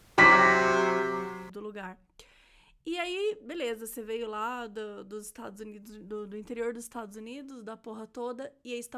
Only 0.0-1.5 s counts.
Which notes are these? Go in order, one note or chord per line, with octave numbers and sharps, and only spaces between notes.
C3 F#3 D6 B6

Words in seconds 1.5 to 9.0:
do lugar. E aí, beleza, você veio lá do, dos Estados Unidos, do, do, interior dos Estados Unidos, da porra toda, e aí está